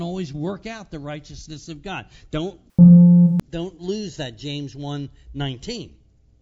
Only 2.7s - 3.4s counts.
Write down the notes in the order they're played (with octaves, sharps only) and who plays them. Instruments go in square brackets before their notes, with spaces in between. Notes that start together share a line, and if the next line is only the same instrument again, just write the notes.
[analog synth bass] F3